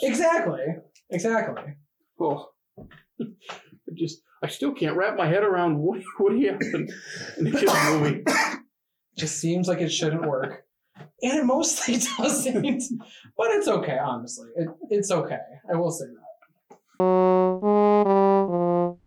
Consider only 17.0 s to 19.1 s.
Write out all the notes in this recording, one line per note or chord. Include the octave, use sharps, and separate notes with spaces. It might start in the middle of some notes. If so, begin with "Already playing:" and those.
Already playing: F#3
G#3
G3
F3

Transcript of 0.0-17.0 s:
Exactly. Exactly. Oh, I just I still can't wrap my head around what what happened in the kids movie. Just seems like it shouldn't work. And it mostly doesn't. but it's okay, honestly. It, it's okay. I will say that.